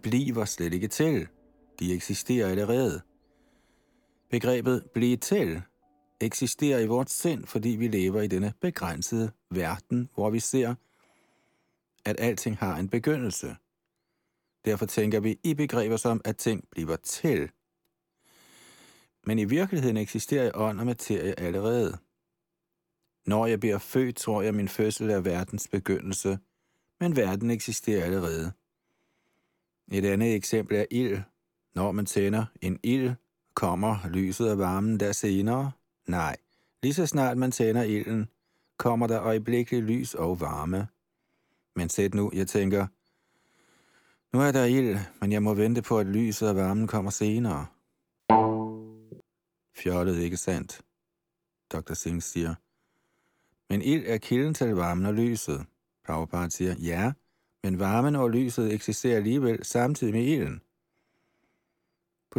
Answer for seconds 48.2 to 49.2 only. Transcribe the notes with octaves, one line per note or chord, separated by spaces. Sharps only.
A2